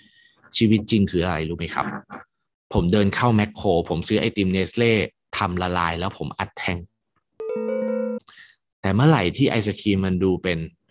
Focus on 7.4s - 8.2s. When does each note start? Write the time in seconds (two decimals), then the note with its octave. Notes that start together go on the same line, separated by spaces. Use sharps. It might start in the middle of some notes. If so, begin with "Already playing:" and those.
Already playing: A4
7.49 B4
7.56 A3
7.68 C5
7.81 A3
7.88 B4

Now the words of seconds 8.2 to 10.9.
แต่เมื่อไหร่ที่ไอศครีมมันดูเป็น